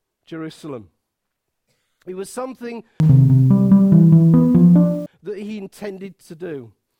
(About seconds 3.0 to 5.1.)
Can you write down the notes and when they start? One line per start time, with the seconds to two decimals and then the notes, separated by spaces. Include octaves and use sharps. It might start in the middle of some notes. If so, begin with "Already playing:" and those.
Already playing: D#3
3.09 C3
3.30 C3
3.50 G3
3.71 G3
3.92 E3
4.12 E3
4.34 B3
4.54 F3
4.76 D4